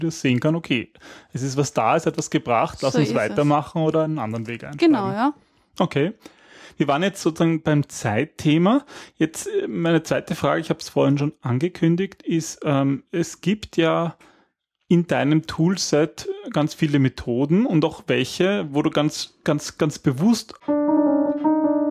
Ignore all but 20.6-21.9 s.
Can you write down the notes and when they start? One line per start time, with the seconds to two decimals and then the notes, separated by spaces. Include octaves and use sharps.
20.68 D4
20.88 D#4
20.97 D4
21.06 C#4
21.25 D4
21.44 D#4
21.64 D4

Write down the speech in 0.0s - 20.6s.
wieder sehen kann, okay, es ist was da, es hat was gebracht, lass so uns weitermachen es. oder einen anderen Weg einschlagen. Genau, ja. Okay. Wir waren jetzt sozusagen beim Zeitthema. Jetzt äh, meine zweite Frage, ich habe es vorhin schon angekündigt, ist, ähm, es gibt ja in deinem Toolset ganz viele Methoden und auch welche, wo du ganz, ganz, ganz bewusst